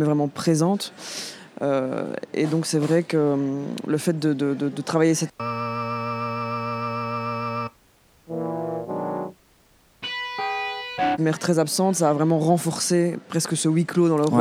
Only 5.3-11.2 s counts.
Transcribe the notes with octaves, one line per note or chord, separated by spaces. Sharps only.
A#2 D5 E6
A#2 E3
B2 D#3 F#3 G#3 D4
B4
G#4 G5
F2 D4 E4 C#5 F#5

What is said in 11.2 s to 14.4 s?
mère très absente, ça a vraiment renforcé presque ce huis clos dans leur Ouais.